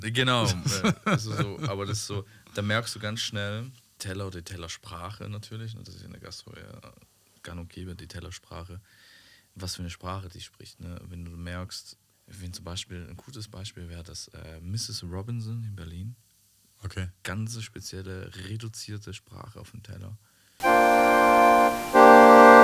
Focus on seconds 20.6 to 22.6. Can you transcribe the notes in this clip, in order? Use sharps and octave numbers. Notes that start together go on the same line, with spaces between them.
A#3 D4 F4 C5 G5
A#3 D4 G4 C5